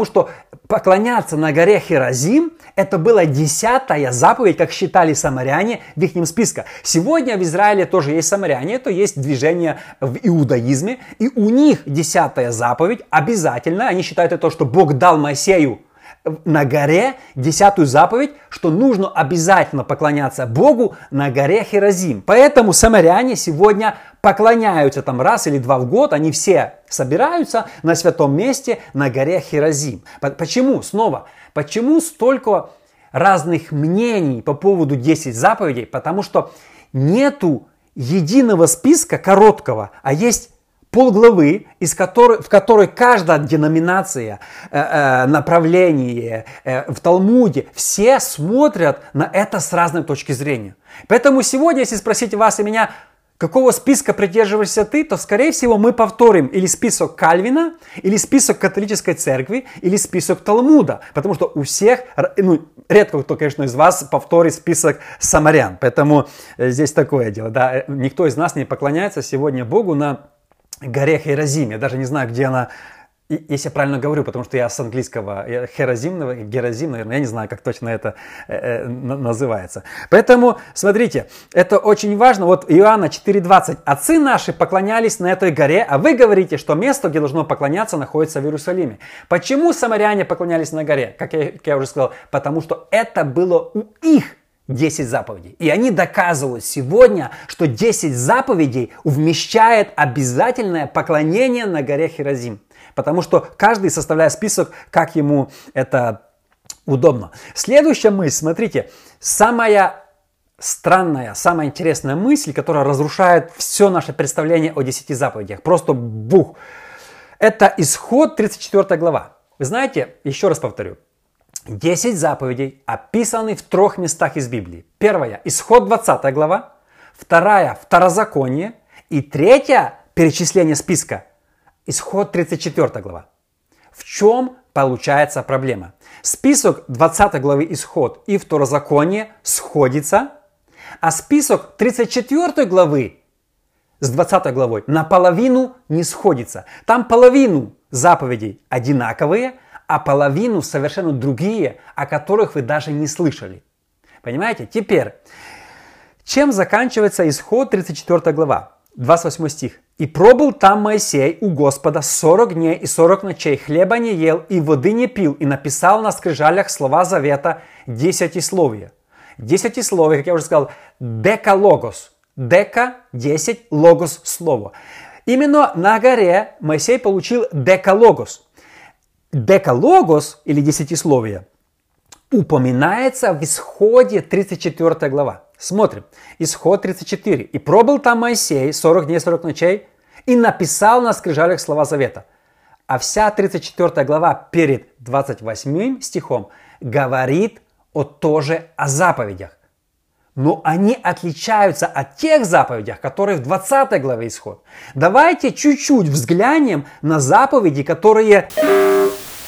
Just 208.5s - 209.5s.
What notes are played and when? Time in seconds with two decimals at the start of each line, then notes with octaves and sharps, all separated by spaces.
208.57 D#5
208.62 D4
208.67 G4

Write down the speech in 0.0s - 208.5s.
что поклоняться на горе Херазим– это была десятая заповедь, как считали самаряне в их списке. Сегодня в Израиле тоже есть самаряне, это есть движение в иудаизме, и у них десятая заповедь обязательно, они считают это то, что Бог дал Моисею на горе десятую заповедь, что нужно обязательно поклоняться Богу на горе Херазим. Поэтому самаряне сегодня поклоняются там раз или два в год, они все собираются на святом месте на горе Херазим. Почему? Снова, почему столько разных мнений по поводу 10 заповедей? Потому что нету единого списка короткого, а есть полглавы, из которой, в которой каждая деноминация, э, э, направление э, в Талмуде, все смотрят на это с разной точки зрения. Поэтому сегодня, если спросить вас и меня, какого списка придерживаешься ты, то, скорее всего, мы повторим или список Кальвина, или список католической церкви, или список Талмуда. Потому что у всех, ну, редко кто, конечно, из вас повторит список самарян. Поэтому э, здесь такое дело. Да? Никто из нас не поклоняется сегодня Богу на горе Херазим. Я даже не знаю, где она если я правильно говорю, потому что я с английского херазимного, геразим, наверное, я не знаю, как точно это э, э называется. Поэтому, смотрите, это очень важно. Вот Иоанна 4.20. «Отцы наши поклонялись на этой горе, а вы говорите, что место, где должно поклоняться, находится в Иерусалиме». Почему самаряне поклонялись на горе? Как я, как я уже сказал, потому что это было у их 10 заповедей. И они доказывают сегодня, что 10 заповедей вмещает обязательное поклонение на горе Херазим. Потому что каждый составляет список, как ему это удобно. Следующая мысль, смотрите, самая странная, самая интересная мысль, которая разрушает все наше представление о десяти заповедях. Просто бух. Это исход 34 глава. Вы знаете, еще раз повторю, 10 заповедей описаны в трех местах из Библии. Первая– исход 20 глава, вторая– второзаконие, и третья– перечисление списка– исход 34 глава. В чем получается проблема? Список 20 главы исход и второзаконие сходится, а список 34 главы с 20 главой наполовину не сходится. Там половину заповедей одинаковые, а половину совершенно другие, о которых вы даже не слышали. Понимаете? Теперь, чем заканчивается исход 34 глава? 28 стих. «И пробыл там Моисей у Господа 40 дней и 40 ночей, хлеба не ел и воды не пил, и написал на скрижалях слова завета десятисловия». Десятисловие, как я уже сказал, декалогос. Дека– 10, логос– слово. Именно на горе Моисей получил декалогос. Декалогос или десятисловие упоминается в исходе 34 глава. Смотрим. Исход 34. «И пробыл там Моисей 40 дней 40 ночей и написал на скрижалях слова завета». А вся 34 глава перед 28 стихом говорит о тоже о заповедях но они отличаются от тех заповедях, которые в 20 главе исход. Давайте чуть-чуть взглянем на заповеди, которые